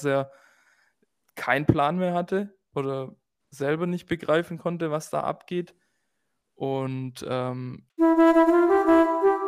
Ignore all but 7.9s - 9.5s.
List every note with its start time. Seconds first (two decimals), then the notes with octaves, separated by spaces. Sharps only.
7.99 E4
8.16 E4
8.34 E4
8.46 E4
8.51 F4
8.68 G4
8.86 E4
9.22 G4